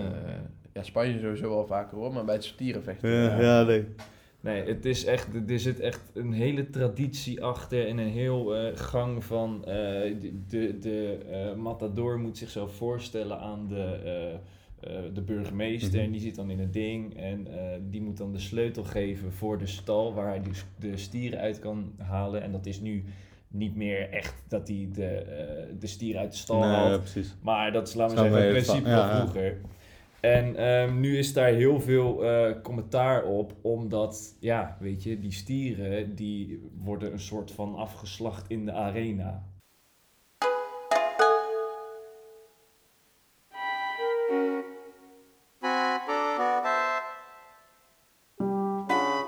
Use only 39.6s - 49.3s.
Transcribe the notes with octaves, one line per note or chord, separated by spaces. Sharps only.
G#4 B4
F4 G#4 E5 C6
A4 F#5 G#5
G5 B5
A#4
C#4 F#4
C4 F#4 G#5 B5
D4 A4 A#5 D6
B3 F#4 D5
C5 E5 A5
G3 G4
C#3 D4 F4 F#5 B5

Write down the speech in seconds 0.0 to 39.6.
eh, ja, Spanje sowieso wel vaker hoor, maar bij het stierenvechten. Ja, ja, nee. Nee, het is echt, er zit echt een hele traditie achter en een heel eh, gang van eh, de, de, de eh, matador moet zichzelf voorstellen aan de, eh, eh, de burgemeester Mhm. en die zit dan in het ding en eh, die moet dan de sleutel geven voor de stal waar hij dus de stieren uit kan halen en dat is nu niet meer echt dat hij de, eh, de stier uit de stal Nee, haalt, precies. maar dat is, laten we zeggen, het principe van- vroeger. En ehm, nu is daar heel veel eh, commentaar op, omdat, ja, weet je, die stieren, die worden een soort van afgeslacht in de arena.